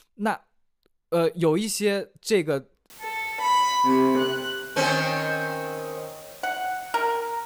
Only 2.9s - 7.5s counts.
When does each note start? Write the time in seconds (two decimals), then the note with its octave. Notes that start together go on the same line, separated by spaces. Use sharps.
3.01 A4
3.43 B5
3.84 C3
4.17 F#6
4.76 D#3 C4 C#4
6.43 F#5
6.94 A#4